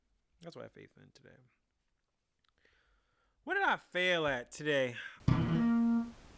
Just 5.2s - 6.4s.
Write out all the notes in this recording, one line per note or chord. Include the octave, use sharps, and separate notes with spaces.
B2
E3
A#2
E3
A#3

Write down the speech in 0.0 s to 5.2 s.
that's what I have faith in today. What did I fail at today?